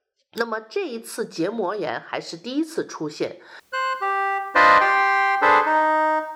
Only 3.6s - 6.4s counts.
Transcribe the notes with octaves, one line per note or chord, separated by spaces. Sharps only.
C5 F#6
G4
D4 F4 B4 C5 D5 D#5
G4 G5 C6
D4 G#4 A4 B4 C5
D#4